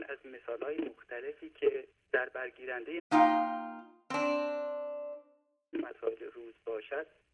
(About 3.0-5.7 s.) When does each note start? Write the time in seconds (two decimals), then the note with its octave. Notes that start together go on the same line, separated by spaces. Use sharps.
3.11 A#3 D#4 F4 F5 G5
4.10 C4 D4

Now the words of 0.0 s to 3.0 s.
از های مختلفی که در برگیرنده